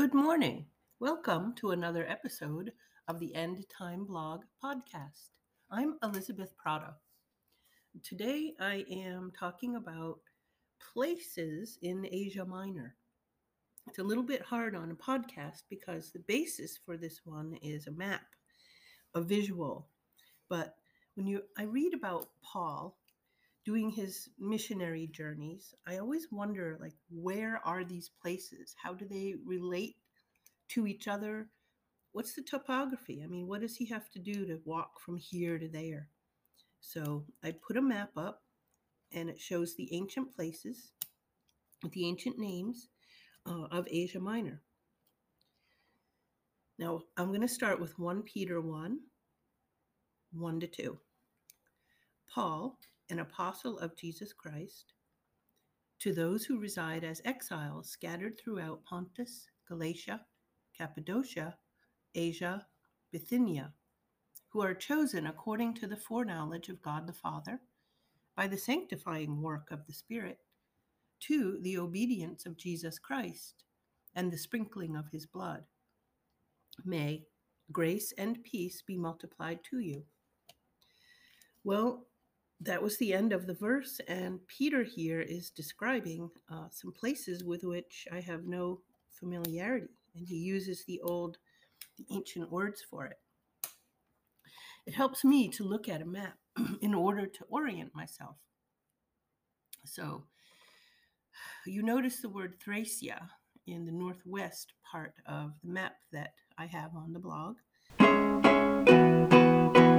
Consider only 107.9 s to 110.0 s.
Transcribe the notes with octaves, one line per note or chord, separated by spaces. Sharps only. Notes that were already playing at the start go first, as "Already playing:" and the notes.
G#3 C#4 G#4 C#5 E5
G#3 C#4 G#4 C#5 E5
E3 B3 F#4 B4
E3 B3 F#4 B4
E3 B3 F#4 B4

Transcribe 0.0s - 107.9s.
Good morning. Welcome to another episode of the End Time Blog podcast. I'm Elizabeth Prata. Today I am talking about places in Asia Minor. It's a little bit hard on a podcast because the basis for this one is a map, a visual. But when you I read about Paul doing his missionary journeys, I always wonder like where are these places? How do they relate to each other? What's the topography? I mean, what does he have to do to walk from here to there? So I put a map up and it shows the ancient places, the ancient names uh, of Asia Minor. Now I'm going to start with 1 Peter 1 1 to 2. Paul, an apostle of Jesus Christ, to those who reside as exiles scattered throughout Pontus, Galatia, Cappadocia, Asia, Bithynia, who are chosen according to the foreknowledge of God the Father, by the sanctifying work of the Spirit, to the obedience of Jesus Christ and the sprinkling of his blood. May grace and peace be multiplied to you. Well, that was the end of the verse, and Peter here is describing uh, some places with which I have no familiarity, and he uses the old, the ancient words for it. It helps me to look at a map in order to orient myself. So, you notice the word Thracia in the northwest part of the map that I have on the blog.